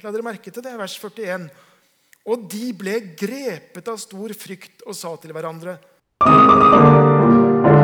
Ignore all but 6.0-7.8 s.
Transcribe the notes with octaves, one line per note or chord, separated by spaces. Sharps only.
D6
C3 D#3 G#3 D#6
D#6
D6
D#6
D3 G3 A#3 D4 D6
A#2 G3 A#3
D3 G#3 D4 F4